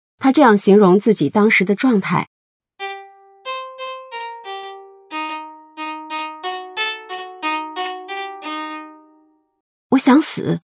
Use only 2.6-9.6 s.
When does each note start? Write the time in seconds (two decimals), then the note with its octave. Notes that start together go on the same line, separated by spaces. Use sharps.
2.80 G4
3.46 C5
3.78 C5
4.12 A#4
4.45 G4
5.11 D#4
5.77 D#4
6.10 D#4
6.44 F#4
6.77 A4
7.09 F#4
7.43 D#4
7.76 F#4
8.09 G4
8.42 D#4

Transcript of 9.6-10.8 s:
：“我想死，